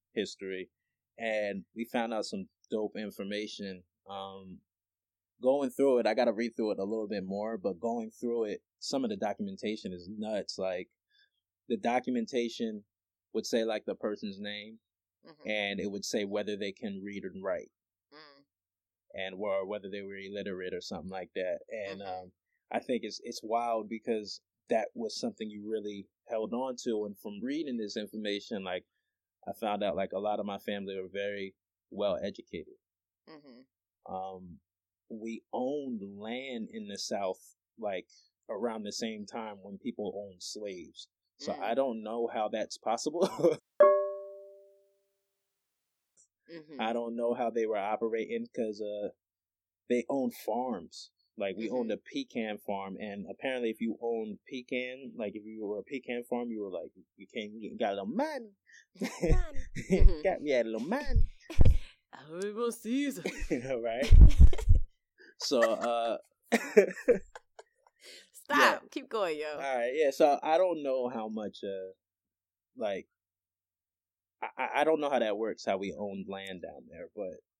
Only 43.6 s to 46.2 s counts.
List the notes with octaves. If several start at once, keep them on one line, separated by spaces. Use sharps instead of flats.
G4 D5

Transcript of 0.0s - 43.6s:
history, and we found out some dope information. Um, going through it, I got to read through it a little bit more, but going through it, some of the documentation is nuts. Like the documentation would say like the person's name, hmm and it would say whether they can read and write, mm and or whether they were illiterate or something like that. And Mhm. um, I think it's it's wild because that was something you really held on to. And from reading this information, like I found out like a lot of my family were very well educated. hmm Um, we owned land in the South like around the same time when people owned slaves. So Mm. I don't know how that's possible.